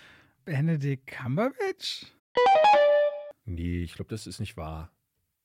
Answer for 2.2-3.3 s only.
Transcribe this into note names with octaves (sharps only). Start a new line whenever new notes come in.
B4
G5
D#5
G#5
D5